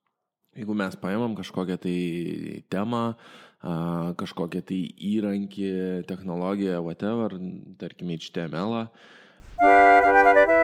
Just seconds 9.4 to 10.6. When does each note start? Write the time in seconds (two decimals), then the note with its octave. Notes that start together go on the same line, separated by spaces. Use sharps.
9.60 D4 G4 B4 F5
10.02 D4 G4 B4 F5
10.13 G5
10.24 F5
10.35 D5
10.45 E4 B4 E5